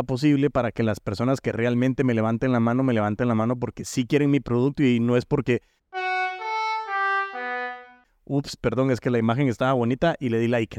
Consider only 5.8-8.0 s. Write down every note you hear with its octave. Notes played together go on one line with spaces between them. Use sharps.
F#4
A4
G4
B3